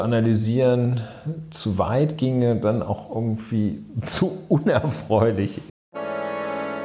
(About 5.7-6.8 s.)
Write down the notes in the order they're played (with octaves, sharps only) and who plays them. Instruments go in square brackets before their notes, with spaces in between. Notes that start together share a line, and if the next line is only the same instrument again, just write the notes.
[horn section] G#2 E3 A3 C#4 [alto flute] D5